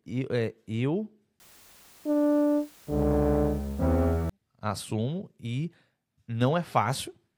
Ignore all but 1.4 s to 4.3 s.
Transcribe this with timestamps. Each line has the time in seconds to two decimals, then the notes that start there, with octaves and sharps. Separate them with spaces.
2.06 D4
2.89 C#2 D3
3.79 E2 C4